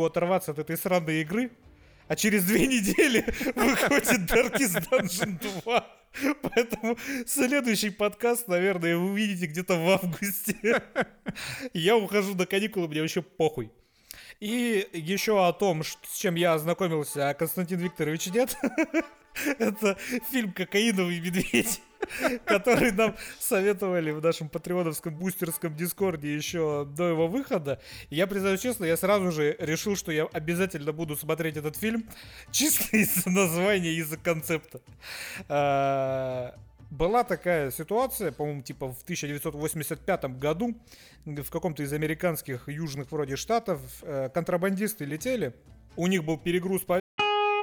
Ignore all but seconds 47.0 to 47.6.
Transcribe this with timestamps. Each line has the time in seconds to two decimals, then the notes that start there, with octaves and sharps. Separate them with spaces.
47.19 G#4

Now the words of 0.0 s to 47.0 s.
оторваться от этой сраной игры, а через две недели выходит Darkest Dungeon 2. Поэтому следующий подкаст, наверное, вы увидите где-то в августе. Я ухожу на каникулы, мне вообще похуй. И еще о том, с чем я ознакомился, а Константин Викторович нет. Это фильм «Кокаиновый медведь», который нам советовали в нашем патреоновском бустерском дискорде еще до его выхода. И я признаюсь честно, я сразу же решил, что я обязательно буду смотреть этот фильм чисто из-за названия, из-за концепта. Была такая ситуация, по-моему, типа в 1985 году в каком-то из американских южных вроде штатов э, контрабандисты летели, у них был перегруз по